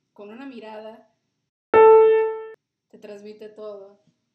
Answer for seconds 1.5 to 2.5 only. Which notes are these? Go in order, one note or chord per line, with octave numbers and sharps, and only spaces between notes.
A4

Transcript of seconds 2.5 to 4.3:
te transmite todo.